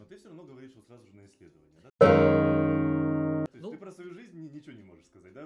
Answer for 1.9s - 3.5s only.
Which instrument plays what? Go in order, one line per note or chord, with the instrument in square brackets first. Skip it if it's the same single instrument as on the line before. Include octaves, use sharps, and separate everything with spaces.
[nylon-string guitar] F#2 D#3 G#3 C#4 F4 [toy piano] A#4 C#5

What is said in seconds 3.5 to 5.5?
То есть Ну- ты про свою жизнь ни- ничего не можешь сказать, да?